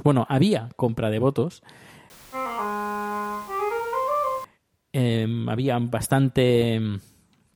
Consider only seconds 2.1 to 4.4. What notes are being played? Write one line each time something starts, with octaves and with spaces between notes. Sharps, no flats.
C4
A#3
G#3
G4
G#4
A#4
A#4
C5
D5
C5